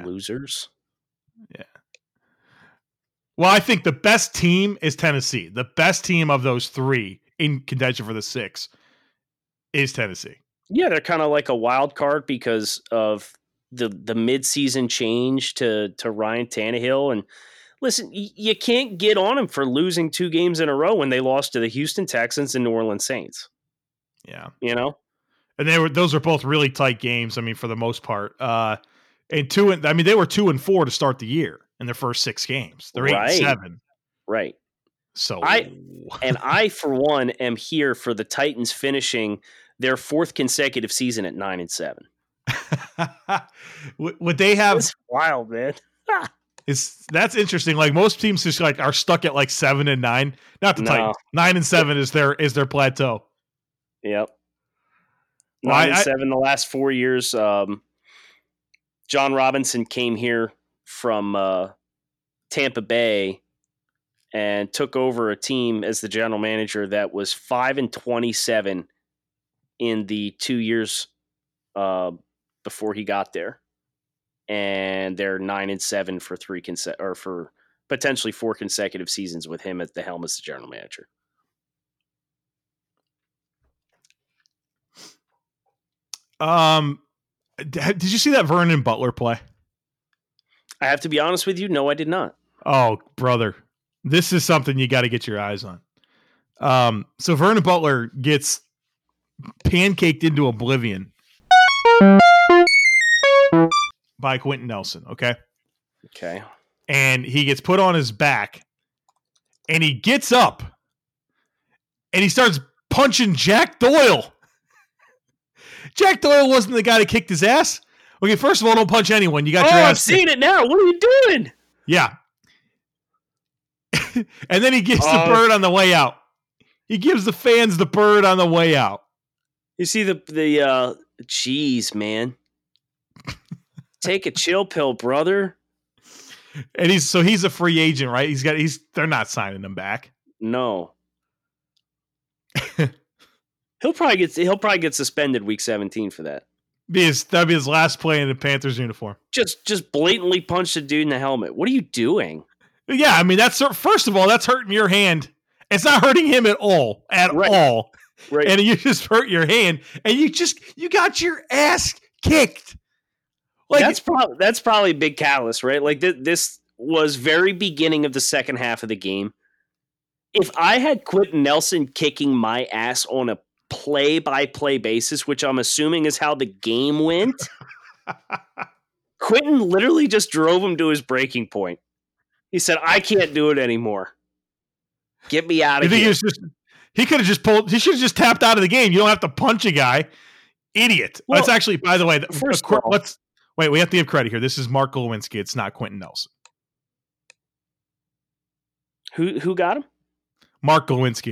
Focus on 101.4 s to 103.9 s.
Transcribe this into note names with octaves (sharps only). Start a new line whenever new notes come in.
F#5
C#6
A#4
G3
F5
F4
C#7
C7
A#6
C#5
E3
D6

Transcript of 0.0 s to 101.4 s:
Losers. Yeah. Well, I think the best team is Tennessee. The best team of those three in contention for the six is Tennessee. Yeah, they're kind of like a wild card because of the the midseason change to to Ryan Tannehill. And listen, y- you can't get on them for losing two games in a row when they lost to the Houston Texans and New Orleans Saints. Yeah. You know, and they were those are both really tight games. I mean, for the most part, uh, and two and I mean they were two and four to start the year in their first six games. They're eight Right. and seven. right? So I- And I, for one, am here for the Titans finishing their fourth consecutive season at nine and seven. would would they have? That's wild, man. Is that's interesting? Like most teams just like are stuck at like seven and nine. Not the No. Titans. Nine and seven is their is their plateau. Yep. Well, Nine I- and seven the last four years. Um, Jon Robinson came here from uh, Tampa Bay and took over a team as the general manager that was five and twenty-seven in the two years uh, before he got there, and they're nine and seven for three conse- or for potentially four consecutive seasons with him at the helm as the general manager. Um, did you see that Vernon Butler play? I have to be honest with you. No, I did not. Oh, brother, this is something you got to get your eyes on. Um, so Vernon Butler gets pancaked into oblivion